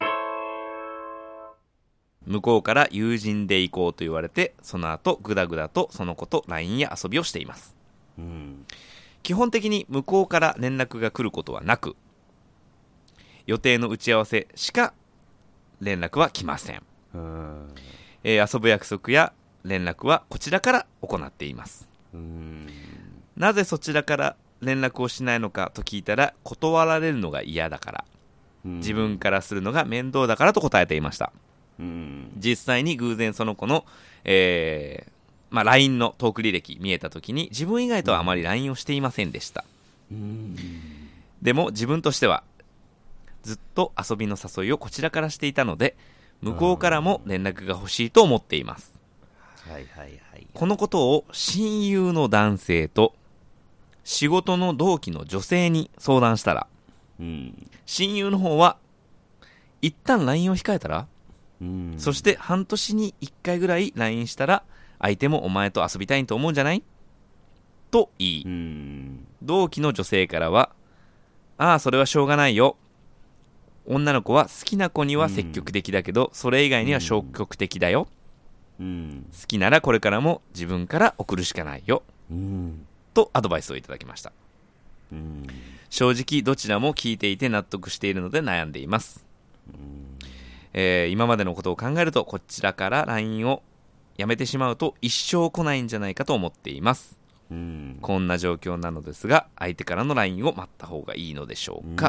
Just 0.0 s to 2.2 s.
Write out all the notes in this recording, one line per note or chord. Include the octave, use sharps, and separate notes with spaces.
E4 A4 C5 C#5